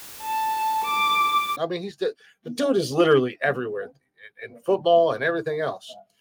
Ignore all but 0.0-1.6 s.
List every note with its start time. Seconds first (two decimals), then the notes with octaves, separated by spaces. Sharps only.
0.23 A5
0.84 D6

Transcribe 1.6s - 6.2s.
I mean, he's the, the dude is literally everywhere in, in football and everything else.